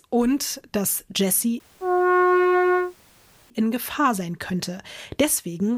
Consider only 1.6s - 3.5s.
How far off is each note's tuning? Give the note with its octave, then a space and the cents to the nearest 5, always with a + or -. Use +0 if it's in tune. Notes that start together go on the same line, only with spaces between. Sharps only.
F#4 -40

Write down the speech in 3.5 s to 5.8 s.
in Gefahr sein könnte. Deswegen